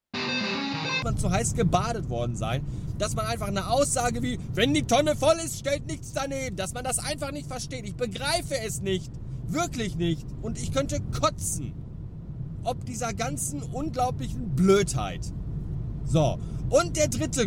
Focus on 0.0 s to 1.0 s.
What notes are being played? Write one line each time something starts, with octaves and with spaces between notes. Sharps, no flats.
B3 G4
C5
G#3 G4
C#4
D#3
C5 C6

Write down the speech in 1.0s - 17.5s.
man zu heiß gebadet worden sein, dass man einfach eine Aussage wie, wenn die Tonne voll ist, stellt nichts daneben, dass man das einfach nicht versteht. Ich begreife es nicht. Wirklich nicht. Und ich könnte kotzen. Ob dieser ganzen unglaublichen Blödheit. So, und der dritte